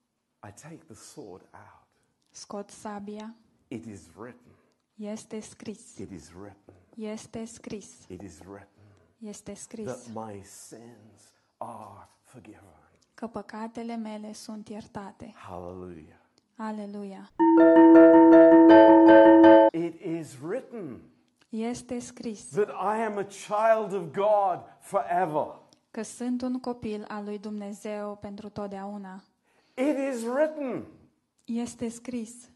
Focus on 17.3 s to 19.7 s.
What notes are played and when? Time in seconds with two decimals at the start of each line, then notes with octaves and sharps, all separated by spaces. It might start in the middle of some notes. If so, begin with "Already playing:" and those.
17.40 E4
17.57 B4 E5
17.76 E4
17.95 B4 E5
18.13 E4
18.32 B4 E5
18.51 E4
18.69 A4 C#5 E5 A5
18.88 E4
19.06 A4 C#5 E5 A5
19.25 E4
19.44 A4 C#5 E5 A5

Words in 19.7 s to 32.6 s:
It is written Este scris that I am a child of God forever. că sunt un copil al lui Dumnezeu pentru totdeauna. It is written. Este scris.